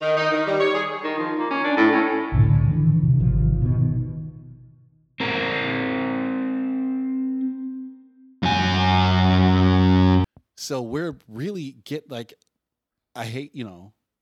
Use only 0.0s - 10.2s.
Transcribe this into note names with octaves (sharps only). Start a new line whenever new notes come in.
D#3
D#4
D#3
G3
C#5
G#4
D#3
F3
A#3
C#4
D4
A2
C#4
C2 A2 D3
D#3 E3 D4
C3
G#1 C3 D#3 F3
B2 D#3
C4 A#4
F#2 G#5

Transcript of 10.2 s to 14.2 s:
So we're really get like, I hate, you know,